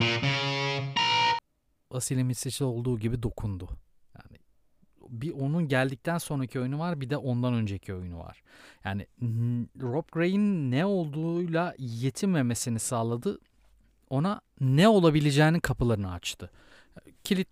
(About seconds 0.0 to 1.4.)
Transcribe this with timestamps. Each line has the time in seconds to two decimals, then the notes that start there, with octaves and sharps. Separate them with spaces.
0.01 A#2
0.23 C#3
0.97 B4 A#5